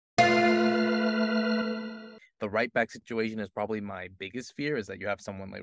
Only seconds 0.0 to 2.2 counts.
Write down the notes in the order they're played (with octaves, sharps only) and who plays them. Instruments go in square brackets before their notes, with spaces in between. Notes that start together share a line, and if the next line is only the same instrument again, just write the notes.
[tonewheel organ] A3 B4 F6 [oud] F4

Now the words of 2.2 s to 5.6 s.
the right back situation is probably my biggest fear is that you have someone like